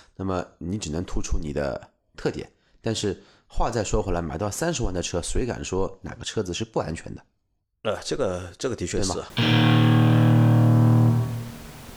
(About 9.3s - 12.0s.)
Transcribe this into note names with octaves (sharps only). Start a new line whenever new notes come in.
A#2 D#3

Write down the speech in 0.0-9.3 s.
那么你只能突出你的特点。但是话再说回来，买到三十万的车，谁敢说哪个车子是不安全的？呃，这个这个的确是？